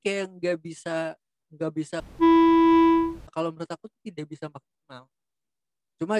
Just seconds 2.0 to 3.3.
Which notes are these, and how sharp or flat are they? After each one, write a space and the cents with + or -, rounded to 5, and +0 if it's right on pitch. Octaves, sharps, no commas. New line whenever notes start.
E4 +5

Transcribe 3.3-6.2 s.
kalau menurut aku tidak bisa maksimal cuma